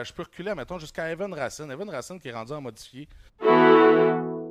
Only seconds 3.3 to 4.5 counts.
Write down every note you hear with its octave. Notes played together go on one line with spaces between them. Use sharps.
E3 B3 E4 F#4 A4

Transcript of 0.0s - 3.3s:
Je peux reculer, mettons, jusqu'à Evan Racine. Evan Racine, qui est rendu en modifié,